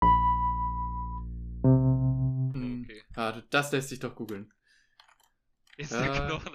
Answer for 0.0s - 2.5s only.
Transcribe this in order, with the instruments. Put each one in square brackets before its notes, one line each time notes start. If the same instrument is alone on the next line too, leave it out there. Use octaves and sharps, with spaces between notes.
[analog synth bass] A#1 [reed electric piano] B5
[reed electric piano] C3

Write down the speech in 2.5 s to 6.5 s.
Hm. okay. Ja, das lässt sich doch googeln. Ist Ja. der Knochen